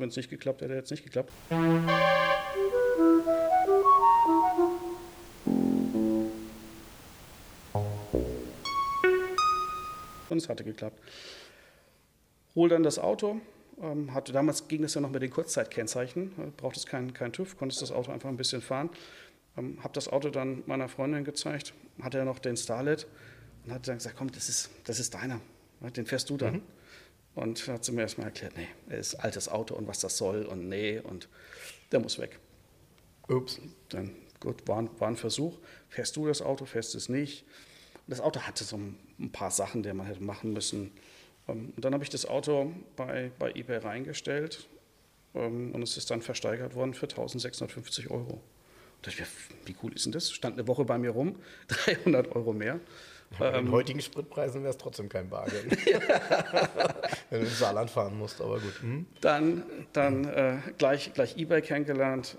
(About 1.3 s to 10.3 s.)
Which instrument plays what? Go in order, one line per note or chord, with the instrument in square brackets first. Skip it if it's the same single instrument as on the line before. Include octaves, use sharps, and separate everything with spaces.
[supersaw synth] E3
C#5 D5 G5 C6
[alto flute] G4
B4
E4
E5
F#5
G4
C#6
A#5
E4
F#5
F4
[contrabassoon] F1
A2
[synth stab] G#2
B1
C#6
F#4
D#6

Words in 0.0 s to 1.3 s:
Wenn es nicht geklappt hätte, hätte es nicht geklappt.